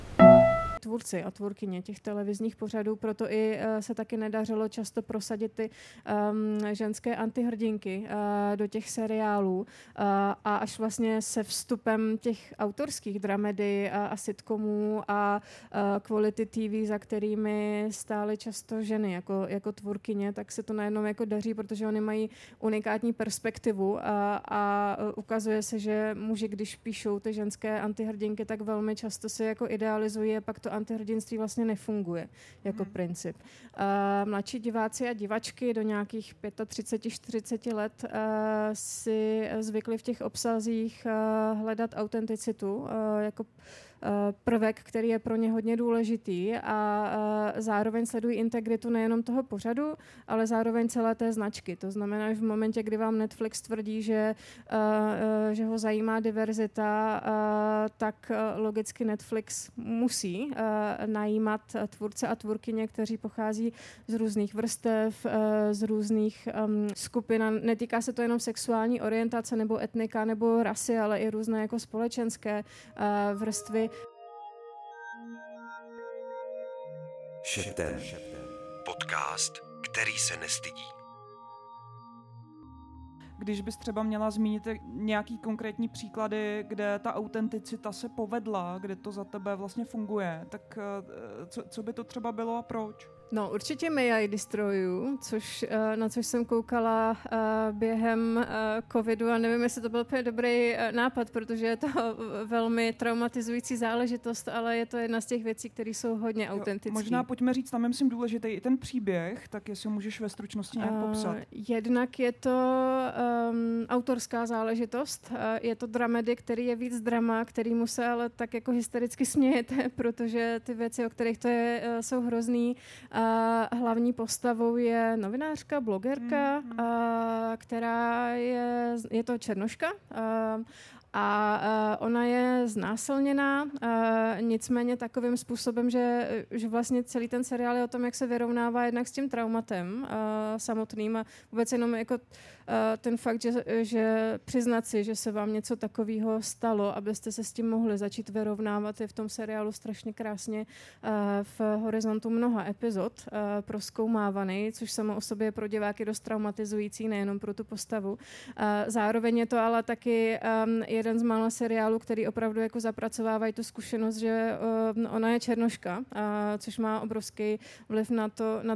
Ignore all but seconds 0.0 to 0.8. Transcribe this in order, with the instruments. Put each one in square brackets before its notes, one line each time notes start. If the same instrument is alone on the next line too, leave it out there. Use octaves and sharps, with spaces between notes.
[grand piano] B2 F#3 E5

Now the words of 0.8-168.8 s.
tvůrci a tvůrkyně těch televizních pořadů, proto i se taky nedařilo často prosadit ty ženské antihrdinky do těch seriálů a až vlastně se vstupem těch autorských dramedy a, sitcomů a quality TV, za kterými stály často ženy jako, jako tvůrkyně, tak se to najednou jako daří, protože oni mají unikátní perspektivu a, a ukazuje se, že muži, když píšou ty ženské antihrdinky, tak velmi často se jako idealizují a pak to antihrdinství vlastně nefunguje jako hmm. princip. A mladší diváci a divačky do nějakých 35-40 let uh, si zvykli v těch obsazích uh, hledat autenticitu uh, jako Eh, prvek, který je pro ně hodně důležitý a eh, zároveň sledují integritu nejenom toho pořadu, ale zároveň celé té značky. To znamená, že v momentě, kdy vám Netflix tvrdí, že, eh, že ho zajímá diverzita, tak logicky Netflix musí najímat tvůrce a tvůrkyně, kteří pochází z různých vrstev, z různých skupin. A netýká se to jenom sexuální orientace nebo etnika nebo rasy, ale i různé jako společenské vrstvy. Šeptem. Podcast, který se nestydí. Když bys třeba měla zmínit nějaký konkrétní příklady, kde ta autenticita se povedla, kde to za tebe vlastně funguje, tak eh, co, co by to třeba bylo a proč? No, určitě May I Destroy You, což, eh, na což jsem koukala eh, během eh, covidu a nevím, jestli to byl úplně dobrý nápad, protože je to velmi traumatizující záležitost, ale je to jedna z těch věcí, které jsou hodně autentické. Možná pojďme říct, tam myslím důležitý i ten příběh, tak jestli můžeš ve stručnosti nějak popsat. Jednak je to um, autorská záležitost, je to dramedy, který je víc drama, který mu se ale tak jako hystericky smějete, protože ty věci, o kterých to je, jsou hrozný a hlavní postavou je novinářka, blogerka, mm, mm. A, která je, je to černoška a, a ona je znásilněná, nicméně takovým způsobem, že, že vlastně celý ten seriál je o tom, jak se vyrovnává jednak s tím traumatem samotným a vůbec jenom jako ten fakt, že, že přiznat si, že se vám něco takového stalo, abyste se s tím mohli začít vyrovnávat, je v tom seriálu strašně krásně v horizontu mnoha epizod proskoumávaný, což samo o sobě je pro diváky dost traumatizující, nejenom pro tu postavu. Zároveň je to ale taky je jeden z mála seriálů, který opravdu jako zapracovávají tu zkušenost, že uh, ona je černoška, uh, což má obrovský vliv na to, na